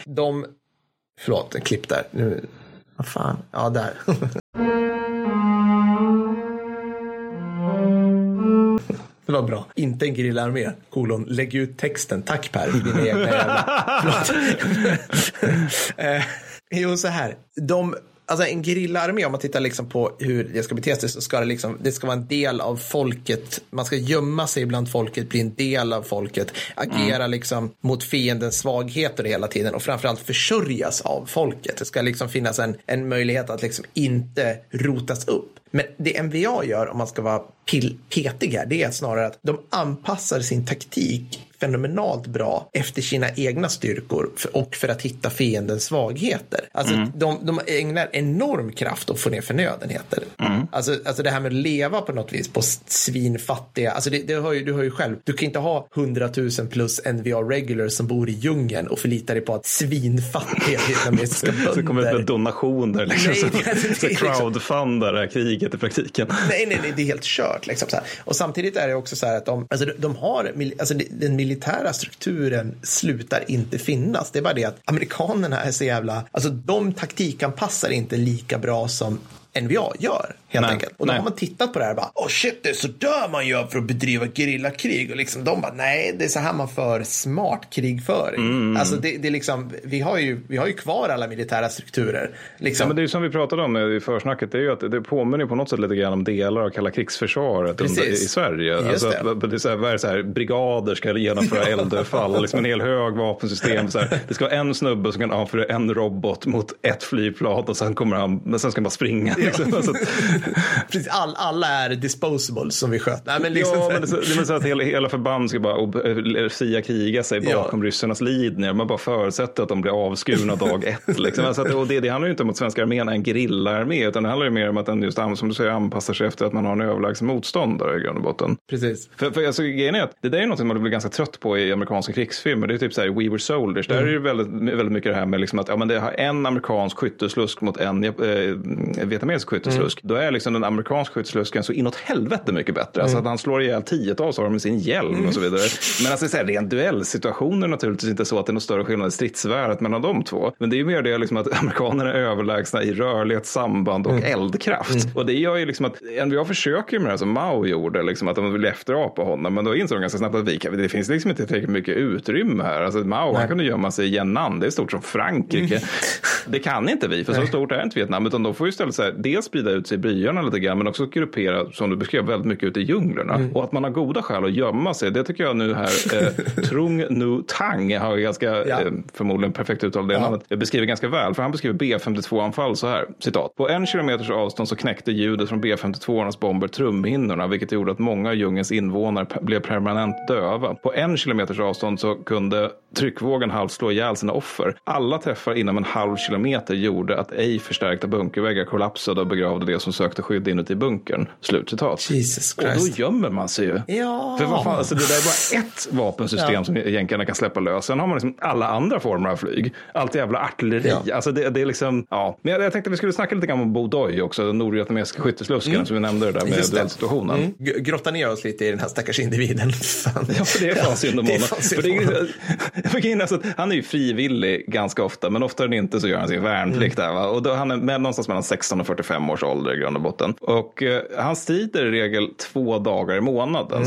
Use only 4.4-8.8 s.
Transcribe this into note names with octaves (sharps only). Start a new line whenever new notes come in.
A#3
A#3
G#3
A3
A#3
F3
G3
A3